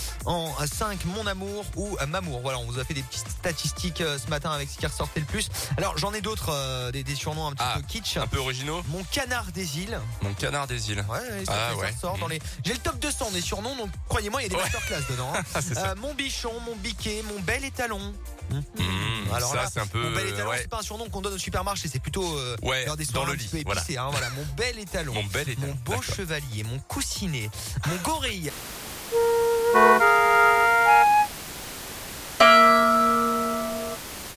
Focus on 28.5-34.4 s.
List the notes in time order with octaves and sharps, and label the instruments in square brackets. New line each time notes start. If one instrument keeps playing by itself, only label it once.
[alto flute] A#4
[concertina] A3 F#4 B4
[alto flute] G#4 [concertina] A#4 F5
[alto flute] G#5
[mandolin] A#3 E5